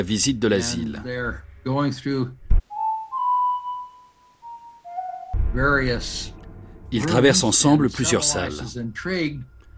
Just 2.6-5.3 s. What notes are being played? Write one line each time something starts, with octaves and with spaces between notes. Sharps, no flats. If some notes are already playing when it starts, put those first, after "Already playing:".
G#5
A5
C6
B5
A#5
F5
F#5
F5